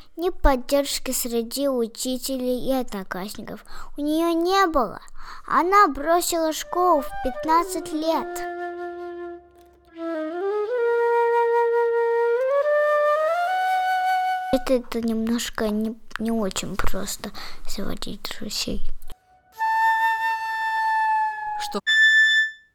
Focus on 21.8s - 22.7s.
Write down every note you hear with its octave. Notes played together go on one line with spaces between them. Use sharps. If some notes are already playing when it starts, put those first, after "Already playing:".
A6